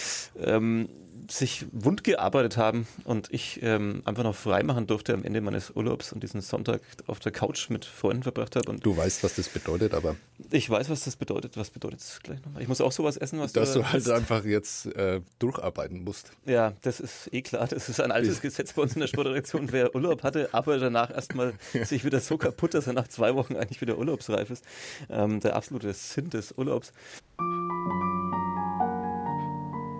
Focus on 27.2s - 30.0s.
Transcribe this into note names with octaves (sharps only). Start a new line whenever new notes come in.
F3 D6
B5
F#2 B5
D6
F#2 A#5
G#5
A#3 F#5
G#5
D3 A#5
A#3 B5